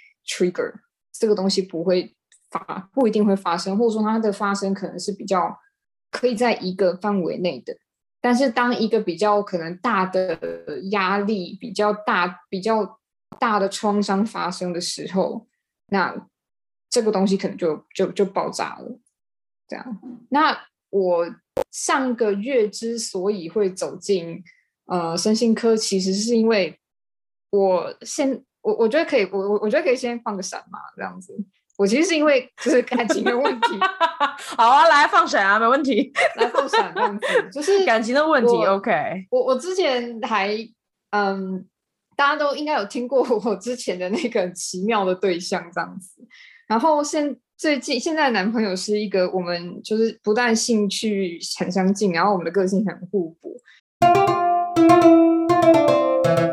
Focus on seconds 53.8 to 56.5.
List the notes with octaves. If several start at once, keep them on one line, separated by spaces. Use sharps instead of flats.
F4
G4
F4
E4
F4
E4
F4
E4
D4
C4
E3
E3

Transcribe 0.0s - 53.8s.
trigger 这个东西不会发，不一定会发生，或者说它的发生可能是比较。可以在一个范围内的，但是当一个比较可能大的压力、比较大、比较大的创伤发生的时候，那这个东西可能就就就爆炸了。这样，那我上个月之所以会走进呃身心科，其实是因为我先我我觉得可以，我我我觉得可以先放个闪嘛，这样子。我其实是因为就是感情的问题，好啊，来放闪啊，没问题， 来放闪这样子，就是 感情的问题。OK，我我之前还嗯，大家都应该有听过我之前的那个奇妙的对象这样子，然后现最近现在男朋友是一个我们就是不但兴趣很相近，然后我们的个性很互补，